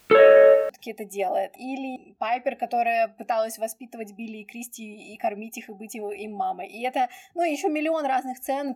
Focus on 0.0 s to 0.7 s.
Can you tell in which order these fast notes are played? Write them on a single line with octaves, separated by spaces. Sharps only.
A4 C#5 D#5